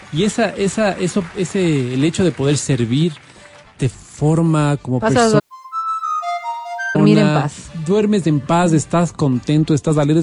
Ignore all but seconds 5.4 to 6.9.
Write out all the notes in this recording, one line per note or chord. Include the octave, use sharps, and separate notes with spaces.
C6
E6
E6
D#6
F5
A#5
F5
G6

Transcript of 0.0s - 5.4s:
Y esa, esa, eso, ese, el hecho de poder servir te forma como Vas a persona.